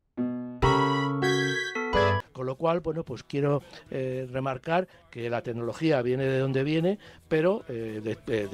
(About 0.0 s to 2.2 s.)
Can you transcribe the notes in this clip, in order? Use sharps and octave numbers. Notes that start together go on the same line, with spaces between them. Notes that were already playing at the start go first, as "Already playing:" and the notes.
B2
C#3 G4 A4 A#4 A#5 B5 C#6
F#4 G6 G#6 B6
B3 A4 B6
G2 G#4 B4 D5 E5 B5 G#6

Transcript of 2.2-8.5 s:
con lo cual, bueno, pues quiero eh, remarcar que la tecnología viene de donde viene, pero eh,